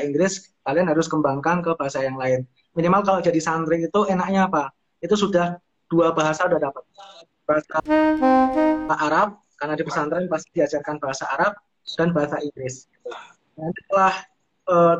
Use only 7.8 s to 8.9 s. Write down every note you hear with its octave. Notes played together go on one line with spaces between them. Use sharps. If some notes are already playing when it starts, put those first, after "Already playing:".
D#4
C4
D#4